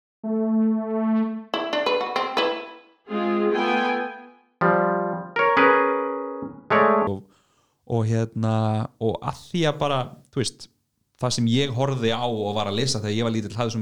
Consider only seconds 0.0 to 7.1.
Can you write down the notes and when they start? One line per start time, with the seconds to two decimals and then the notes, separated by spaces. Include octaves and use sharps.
0.24 A3
1.54 E4
1.73 D4
1.86 B4
2.01 F#4
2.16 C4
2.37 E4 B4
3.08 G#3 C4 F4 G#4
3.52 A3 B3 F4 G5 G#5
4.61 F3 G3
5.36 A#4 C#5
5.57 C#4 G#4 A#4 B4
6.70 G#3 A3 C#5 D5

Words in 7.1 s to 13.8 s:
og, og hérna og að því að bara, þú veist það sem ég horfði á og var að lesa þegar ég var lítill hafði svo